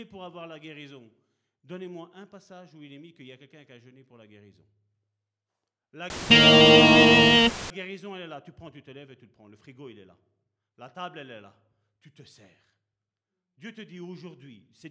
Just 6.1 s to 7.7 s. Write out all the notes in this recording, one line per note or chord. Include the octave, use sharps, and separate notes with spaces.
A2 D#3 A#3